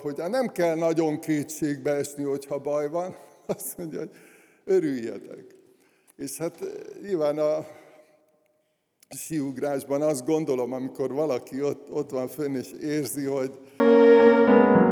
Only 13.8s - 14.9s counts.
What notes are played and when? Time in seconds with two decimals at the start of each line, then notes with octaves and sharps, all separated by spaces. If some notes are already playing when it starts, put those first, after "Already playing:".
Already playing: A#3 C#4 A#4
14.19 A#3 C#4
14.47 G#3 B3
14.75 F#3 A#3